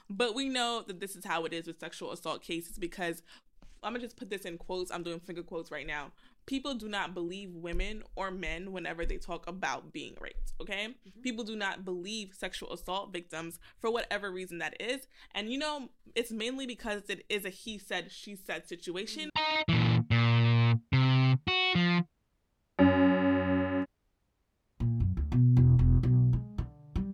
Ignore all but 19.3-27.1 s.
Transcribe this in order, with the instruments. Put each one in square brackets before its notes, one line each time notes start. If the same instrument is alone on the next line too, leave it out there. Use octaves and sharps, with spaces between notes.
[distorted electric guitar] D#5 A#5
A#2 E3
A#2
C3
F#4
F3
[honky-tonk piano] F#2
[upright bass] A#2
F#2
D2
B2
E1
E1
B1
G#3
D3
G3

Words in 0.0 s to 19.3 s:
But we know that this is how it is with sexual assault cases because I'm gonna just put this in quotes. I'm doing finger quotes right now. People do not believe women or men whenever they talk about being raped, okay? Mm-hmm. People do not believe sexual assault victims for whatever reason that is. And you know, it's mainly because it is a he said, she said situation.